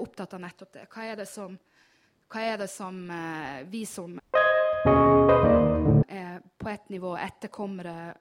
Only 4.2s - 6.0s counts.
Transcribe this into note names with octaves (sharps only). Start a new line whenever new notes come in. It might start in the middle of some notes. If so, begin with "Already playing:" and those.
C5 D#5 G#6
D#2 B2 C#4 G#4 D#5 C#6
B4 C5 D#5
D#2 A#3 D#4 D5
A2 D3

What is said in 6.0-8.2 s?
er på et nivå etterkommere,